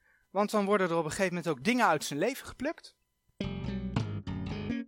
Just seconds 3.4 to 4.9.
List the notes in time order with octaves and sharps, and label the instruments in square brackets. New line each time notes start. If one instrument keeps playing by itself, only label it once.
[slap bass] F1 G3
B1 F#3 G3
A1 G2 D#3 G#3
D1 F#2
G1 D2 G#3
A#3 C#4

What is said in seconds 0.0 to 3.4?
want dan worden er op een gegeven moment ook dingen uit zijn leven geplukt.